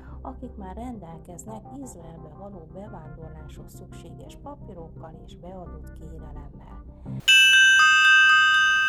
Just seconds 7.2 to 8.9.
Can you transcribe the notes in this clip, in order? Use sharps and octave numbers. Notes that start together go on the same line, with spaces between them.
G6 E7 F#7
G6
D#6
G6
D#6
G6